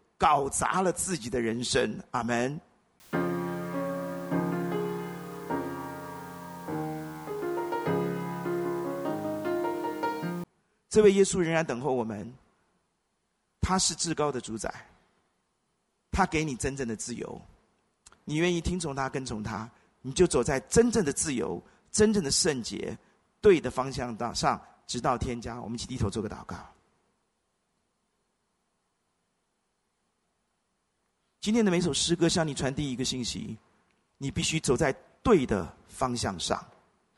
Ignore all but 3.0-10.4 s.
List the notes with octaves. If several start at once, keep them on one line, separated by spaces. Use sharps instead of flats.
F2 C#3 F3 F4
C#4
D#2 C#3 F3 D#4
F4
G#4
F2 C#3 F3 A#4
D#2 D#3
G#4
F4
A#4
A#4
C#2 C#3 F3 G#4
F4
F4
C#4
G#2 D#3 D#4
D#4
F4
A#4
A#4
A#4
F3